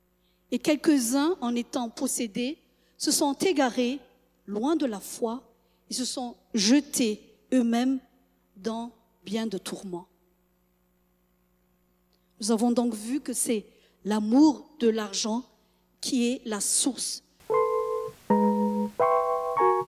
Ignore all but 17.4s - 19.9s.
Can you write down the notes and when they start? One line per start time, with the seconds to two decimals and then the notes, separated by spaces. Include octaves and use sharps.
17.50 A4 B4 C6
18.30 G#3 B4 A#5
19.00 B4 E5 G5 C6 C#6
19.57 F#4 A#4 G#5 A#5 C#6